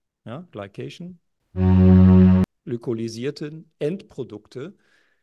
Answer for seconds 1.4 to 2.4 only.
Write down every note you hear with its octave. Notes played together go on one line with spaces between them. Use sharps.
F#2 F#3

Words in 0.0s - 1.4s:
ja, Glycation,